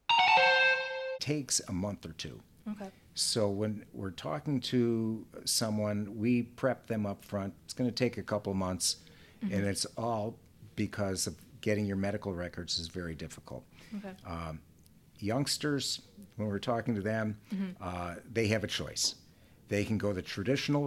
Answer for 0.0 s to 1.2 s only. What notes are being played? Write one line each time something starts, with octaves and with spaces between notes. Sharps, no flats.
A#5
F#5
A5
C5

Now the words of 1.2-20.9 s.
takes a month or two. Okay. So when we're talking to someone, we prep them up front. It's going to take a couple months, mm-hmm. and it's all because of getting your medical records is very difficult. Okay. Um, youngsters, when we're talking to them, mm-hmm. uh, they have a choice. They can go the traditional